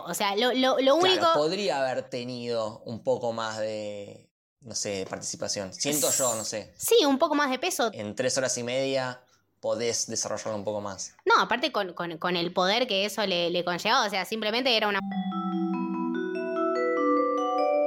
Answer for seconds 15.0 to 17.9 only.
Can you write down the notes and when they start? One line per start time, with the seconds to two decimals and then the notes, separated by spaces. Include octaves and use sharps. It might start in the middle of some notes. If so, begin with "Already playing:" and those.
Already playing: G3
15.12 F#3
15.32 E4
15.52 E4
15.74 B3
15.94 B3
16.15 F#4
16.35 E5
16.56 E4
16.75 B4
16.97 D4
17.17 C5
17.38 F#5
17.58 D5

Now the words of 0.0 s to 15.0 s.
O sea, lo, lo, lo único... podría haber tenido un poco más de, no sé, participación. Siento yo, no sé. Sí, un poco más de peso. En tres horas y media podés desarrollarlo un poco más. No, aparte con, el poder que eso le, le, conllevaba, o sea, simplemente era una